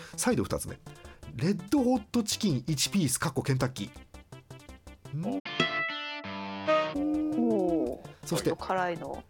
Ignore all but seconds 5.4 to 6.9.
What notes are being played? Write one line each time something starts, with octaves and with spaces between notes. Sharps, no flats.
D3 F4
E5
D4
G2
D#3 F#3 D#4